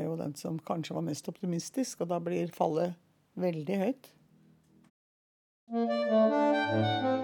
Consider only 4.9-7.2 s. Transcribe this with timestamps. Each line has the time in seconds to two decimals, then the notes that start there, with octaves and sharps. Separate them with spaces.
5.70 A#3
5.89 D5
6.07 A3
6.28 D4
6.52 G5
6.66 A2
6.82 F#5
7.01 C4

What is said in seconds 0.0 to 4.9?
jo den som kanskje var mest optimistisk, og da blir fallet veldig høyt.